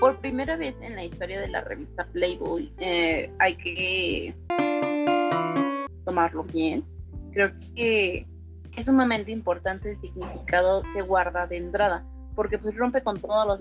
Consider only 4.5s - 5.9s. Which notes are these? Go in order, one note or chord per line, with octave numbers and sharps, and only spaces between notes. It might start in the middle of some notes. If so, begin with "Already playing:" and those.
Already playing: F4
D4
D4
F4
E3
C#4